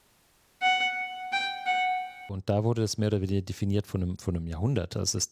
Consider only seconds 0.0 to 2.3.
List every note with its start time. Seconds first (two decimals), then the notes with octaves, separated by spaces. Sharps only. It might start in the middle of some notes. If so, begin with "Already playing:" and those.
0.62 F#5
1.32 G5
1.66 F#5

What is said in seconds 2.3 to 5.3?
Und da wurde das mehr oder weniger definiert von einem, von einem Jahrhundert, als es